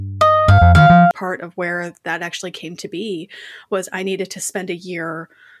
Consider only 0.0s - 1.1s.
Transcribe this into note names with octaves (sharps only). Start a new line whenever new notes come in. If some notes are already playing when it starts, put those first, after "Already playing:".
Already playing: G2
D#5
G2 F5
F2
D#3 F5
F3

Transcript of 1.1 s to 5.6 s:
part of where that actually came to be. Was I needed to spend a year